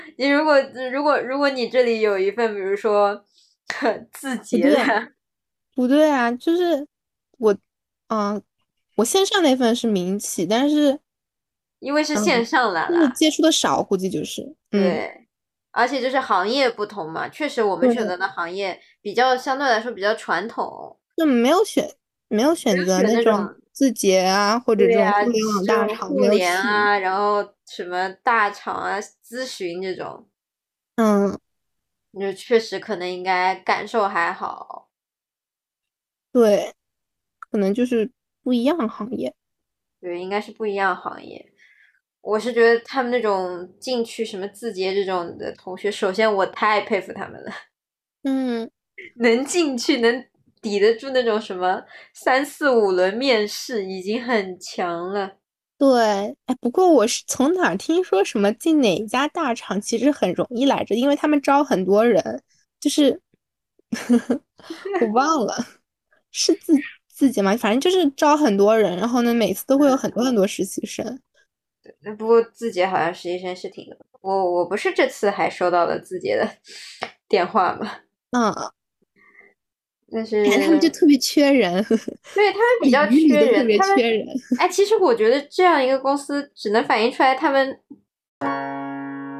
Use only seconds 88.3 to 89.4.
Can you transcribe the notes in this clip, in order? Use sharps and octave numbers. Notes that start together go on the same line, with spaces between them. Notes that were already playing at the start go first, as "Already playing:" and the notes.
C#3 A#4 C#6